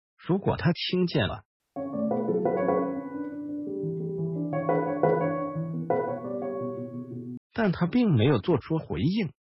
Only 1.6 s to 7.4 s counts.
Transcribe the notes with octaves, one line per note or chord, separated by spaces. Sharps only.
C#4 C#5
A3 D5
B2 B4
F#3 A4
F#3 B4
C#5
C#4
B4
C#4
C#4
D4
D4
D4
G3
E3
G3
E3
D4
E3 C#5
D4 B4
D4 C#5
E3 B4
D4 C#5
D4
E3
B3
B2 B4
B2 C#5
G3 D5
G3 C#5
B2
B2
B2
B2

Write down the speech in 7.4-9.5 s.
但他并没有做出回应。